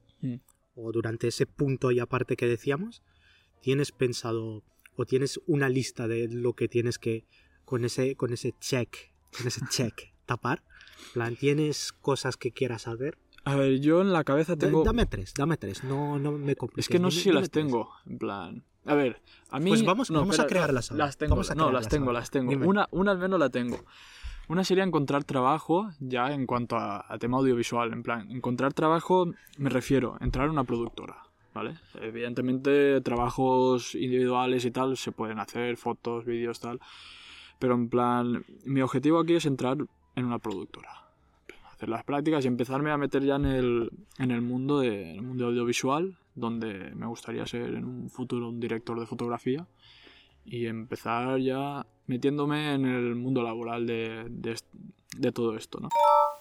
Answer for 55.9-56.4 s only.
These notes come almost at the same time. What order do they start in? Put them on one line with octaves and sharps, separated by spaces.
A#5 D5 A5 E6 D6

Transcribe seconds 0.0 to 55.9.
Mm. o durante ese punto y aparte que decíamos, tienes pensado o tienes una lista de lo que tienes que con ese con ese check, con ese check tapar. Plan, tienes cosas que quieras saber. A ver, yo en la cabeza tengo... Dame tres, dame tres. No, no me compliques. Es que no sé si las tres. tengo, en plan... A ver, a mí... Pues vamos- no, vamos a espera, crearlas ahora. Las tengo, Vamos a no, las tengo, ahora. las tengo. Dime. Una, una al menos la tengo. Una sería encontrar trabajo, ya en cuanto a, a tema audiovisual. En plan, encontrar trabajo me refiero a entrar a una productora, ¿vale? Evidentemente, trabajos individuales y tal se pueden hacer, fotos, vídeos, tal. Pero en plan, mi objetivo aquí es entrar en una productora. Hacer las prácticas y empezarme a meter ya en el, en el mundo de, en el mundo audiovisual, donde me gustaría ser en un futuro un director de fotografía y empezar ya metiéndome en el mundo laboral de, de, todo esto, ¿no?